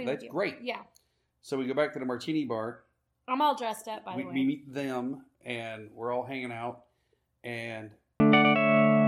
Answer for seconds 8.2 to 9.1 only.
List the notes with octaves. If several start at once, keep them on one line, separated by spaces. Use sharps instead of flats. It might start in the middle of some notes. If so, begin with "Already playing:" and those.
Already playing: D3 A3 D4
D5 F#5
D5
C#5 E5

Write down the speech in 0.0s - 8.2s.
That's with you. great. Yeah, So we go back to the Martini Bar. I'm all dressed up by we, the way. we meet them, and we're all hanging out, and